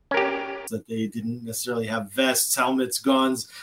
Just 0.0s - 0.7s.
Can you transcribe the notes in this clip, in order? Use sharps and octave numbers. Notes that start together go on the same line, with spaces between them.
C#4 G4 A#4